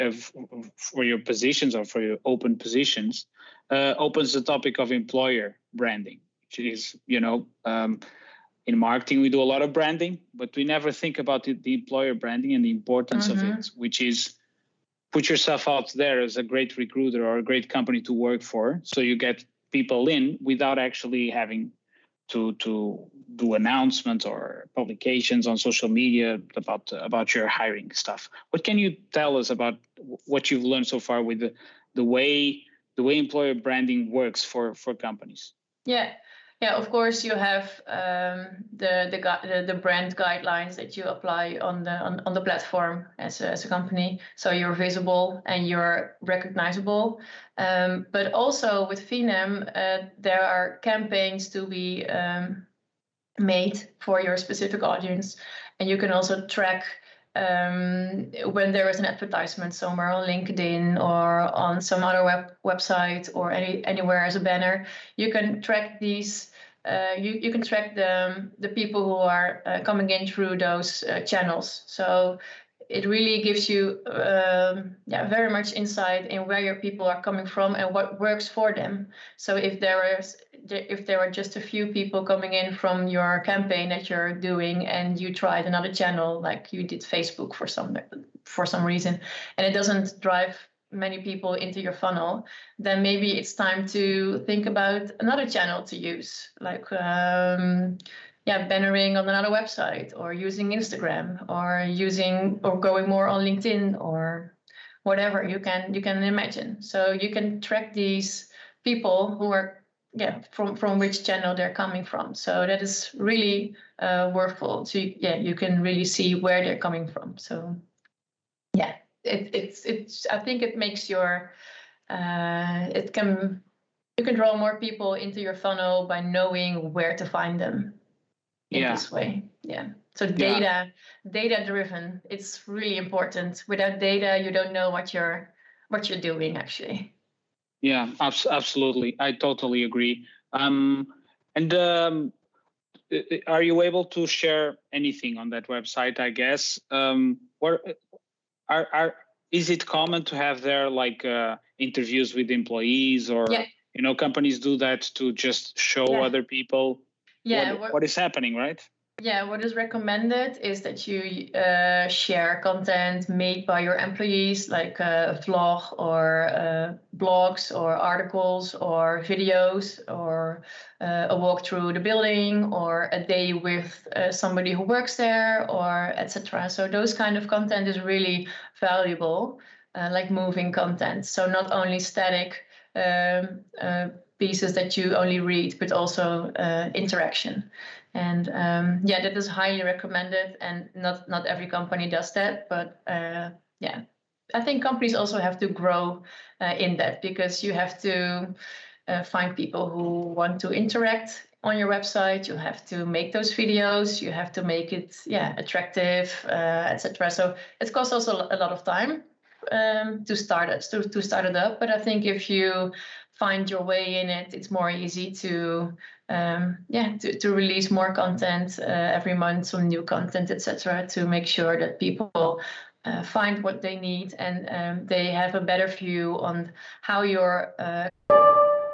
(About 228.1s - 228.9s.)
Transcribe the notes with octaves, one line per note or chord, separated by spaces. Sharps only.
D5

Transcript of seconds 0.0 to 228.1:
uh, for your positions or for your open positions uh, opens the topic of employer branding which is you know um, in marketing we do a lot of branding but we never think about the, the employer branding and the importance mm-hmm. of it which is put yourself out there as a great recruiter or a great company to work for so you get people in without actually having to to do announcements or publications on social media about about your hiring stuff. What can you tell us about what you've learned so far with the the way the way employer branding works for for companies? Yeah, yeah, of course, you have um, the, the the brand guidelines that you apply on the on, on the platform as a, as a company, so you're visible and you're recognizable. Um, but also with Phenom, uh, there are campaigns to be um, made for your specific audience, and you can also track um, when there is an advertisement somewhere on LinkedIn or on some other web website or any anywhere as a banner, you can track these uh, you, you can track the, the people who are uh, coming in through those uh, channels. So it really gives you um, yeah, very much insight in where your people are coming from and what works for them. So if there is if there are just a few people coming in from your campaign that you're doing and you tried another channel like you did Facebook for some for some reason and it doesn't drive many people into your funnel, then maybe it's time to think about another channel to use, like um, yeah, bannering on another website, or using Instagram, or using or going more on LinkedIn, or whatever you can you can imagine. So you can track these people who are yeah from from which channel they're coming from. So that is really uh, worthful. So yeah, you can really see where they're coming from. So it, it's it's I think it makes your uh, it can you can draw more people into your funnel by knowing where to find them in yeah. this way. Yeah. So data yeah. data driven. It's really important. Without data, you don't know what you're what you're doing actually. Yeah, abs- absolutely. I totally agree. Um, and um, are you able to share anything on that website? I guess. Um, where are, are is it common to have there like uh, interviews with employees or yeah. you know companies do that to just show yeah. other people yeah, what, what is happening right yeah, what is recommended is that you uh, share content made by your employees, like a vlog or uh, blogs or articles or videos or uh, a walk through the building or a day with uh, somebody who works there or etc. So those kind of content is really valuable, uh, like moving content. So not only static. Um, uh, pieces that you only read, but also uh, interaction. And um, yeah, that is highly recommended. And not not every company does that, but uh, yeah, I think companies also have to grow uh, in that because you have to uh, find people who want to interact on your website. You have to make those videos. You have to make it yeah attractive, uh, etc. So it costs also a lot of time um, to start it to, to start it up. But I think if you find your way in it, it's more easy to um, yeah to, to release more content uh, every month, some new content, etc. To make sure that people uh, find what they need and um, they have a better view on how your uh,